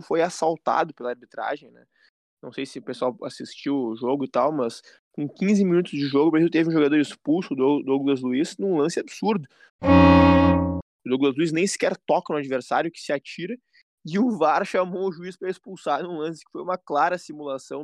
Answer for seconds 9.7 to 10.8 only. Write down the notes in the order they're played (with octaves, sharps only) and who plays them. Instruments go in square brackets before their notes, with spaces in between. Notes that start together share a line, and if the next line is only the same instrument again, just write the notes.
[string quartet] F2 C#4 D#4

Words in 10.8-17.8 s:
O Douglas Luiz nem sequer toca no adversário, que se atira, e o VAR chamou o juiz para expulsar num lance que foi uma clara simulação